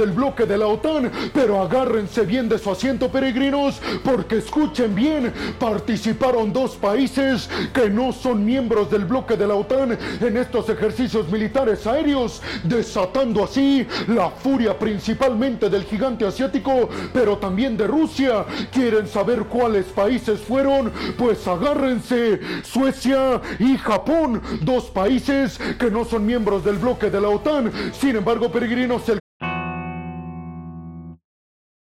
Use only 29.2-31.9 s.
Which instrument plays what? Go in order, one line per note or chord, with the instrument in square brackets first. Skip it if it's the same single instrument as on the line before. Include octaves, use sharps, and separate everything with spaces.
[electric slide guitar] E2 F3 F#4